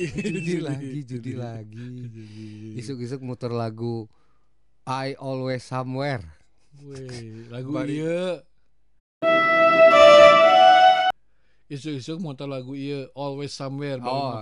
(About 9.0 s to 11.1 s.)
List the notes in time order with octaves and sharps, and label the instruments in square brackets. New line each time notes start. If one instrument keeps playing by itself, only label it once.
[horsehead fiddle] E5
[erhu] D5
F#5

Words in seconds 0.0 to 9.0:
Judi lagi, judi lagi. Isuk-isuk muter lagu I Always Somewhere. Weh, lagu Bari- iya.